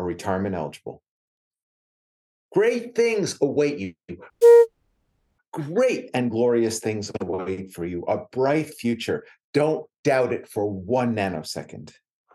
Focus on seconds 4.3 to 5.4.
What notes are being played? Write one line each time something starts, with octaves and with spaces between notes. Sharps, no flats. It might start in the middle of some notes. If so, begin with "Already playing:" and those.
A#4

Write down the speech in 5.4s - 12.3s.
Great and glorious things await for you. A bright future. Don't doubt it for one nanosecond.